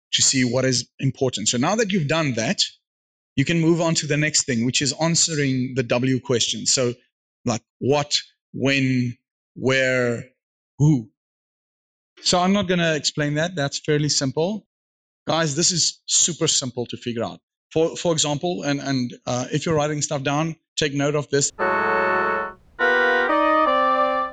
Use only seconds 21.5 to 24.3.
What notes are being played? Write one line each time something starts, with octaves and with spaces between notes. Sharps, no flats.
A2 F#3 G#3 F#4 A4
A#3 B3 F4 G4 A#4 B4
D#4 D5 D#5
C4 D5